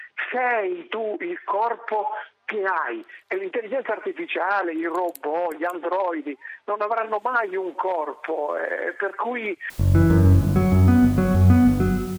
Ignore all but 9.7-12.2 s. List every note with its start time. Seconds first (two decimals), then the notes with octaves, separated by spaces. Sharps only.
9.79 F#1
9.95 E3
10.10 F#2
10.25 F#1
10.41 G1
10.56 F#3
10.72 F#2
10.88 B3
11.03 G1
11.18 F#3
11.34 F#2
11.50 B3
11.65 G1
11.80 F#3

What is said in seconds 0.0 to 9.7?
sei tu il corpo che hai. E l'intelligenza artificiale, i robot, gli androidi non avranno mai un corpo, eh, per cui